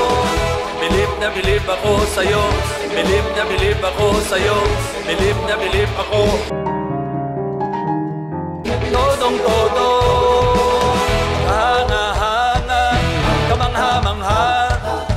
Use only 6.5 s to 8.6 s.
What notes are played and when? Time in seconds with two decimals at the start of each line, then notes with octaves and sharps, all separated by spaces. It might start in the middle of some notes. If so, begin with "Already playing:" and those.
Already playing: D#2 C#3 G3 C#5 D#5
6.66 G3 A#5
6.90 C#3
7.13 C#3
7.36 G3
7.60 G3 G#5
7.73 A#5
7.84 D#3 G#5
8.08 D#3
8.31 F2